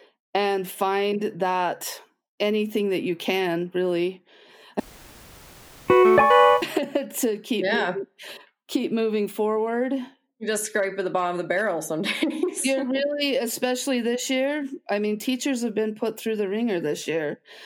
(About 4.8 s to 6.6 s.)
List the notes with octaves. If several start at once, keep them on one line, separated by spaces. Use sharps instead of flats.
F#4 B4
A3
D5 G#5 C#6
B4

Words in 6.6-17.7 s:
to keep yeah. moving, keep moving forward. You just scrape at the bottom of the barrel sometimes. you really, especially this year. I mean, teachers have been put through the ringer this year.